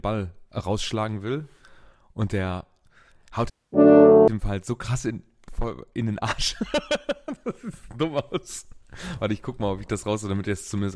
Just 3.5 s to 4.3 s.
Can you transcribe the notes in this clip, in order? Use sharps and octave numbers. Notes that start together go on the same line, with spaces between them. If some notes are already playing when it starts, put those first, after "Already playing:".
F#2 D3 F#3 A3 D4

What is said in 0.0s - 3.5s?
Ball rausschlagen will. Und der haut